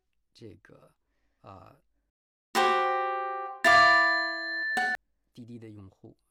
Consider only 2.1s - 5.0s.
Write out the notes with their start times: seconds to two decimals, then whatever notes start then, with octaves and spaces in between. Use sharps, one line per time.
2.55 F#4 G4 C5
3.64 E4 F5 D6 A6
4.77 F#5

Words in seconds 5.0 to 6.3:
滴滴的用户。